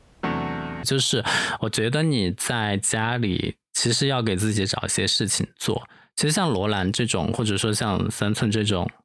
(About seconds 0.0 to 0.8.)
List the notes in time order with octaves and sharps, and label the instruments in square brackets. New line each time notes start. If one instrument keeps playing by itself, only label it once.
[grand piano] E2 C3 F#3 A3 D4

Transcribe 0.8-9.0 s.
就是我觉得你在家里其实要给自己找一些事情做。其实像罗兰这种，或者说像三寸这种。